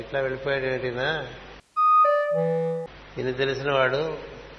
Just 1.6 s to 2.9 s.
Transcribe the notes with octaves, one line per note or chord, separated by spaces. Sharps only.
D#6
D5
E3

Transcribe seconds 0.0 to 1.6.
ఇట్లా వెళ్ళిపోయాడు ఏంటినా